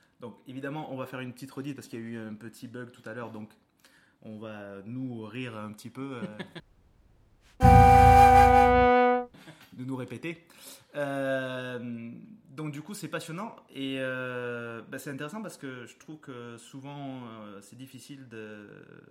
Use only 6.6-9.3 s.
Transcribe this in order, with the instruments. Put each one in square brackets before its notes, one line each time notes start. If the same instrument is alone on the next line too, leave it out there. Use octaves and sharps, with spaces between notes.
[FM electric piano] B1 F2 A#2 [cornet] B3 [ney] G5